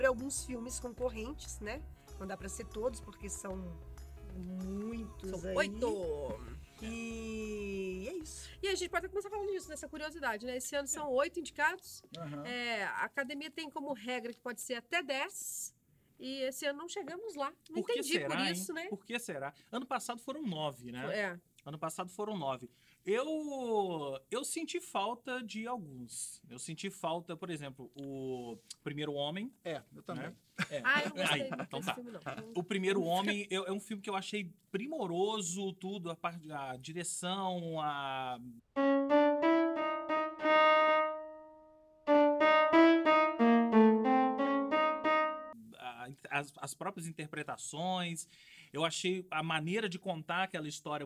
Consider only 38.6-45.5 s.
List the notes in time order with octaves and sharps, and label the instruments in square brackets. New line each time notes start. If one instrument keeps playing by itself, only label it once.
[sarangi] C#4
D4
E4
D#4
D#4
D#4
D4
D#4
E4
D#4
A#3
A3
C4
C#4
D#4
D#4